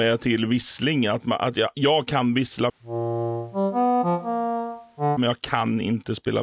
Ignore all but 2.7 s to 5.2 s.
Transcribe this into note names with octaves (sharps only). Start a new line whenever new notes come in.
A#2
G3
B3
F3
A#3
D3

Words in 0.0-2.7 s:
är till vissling. Att, man, att jag, jag kan vissla,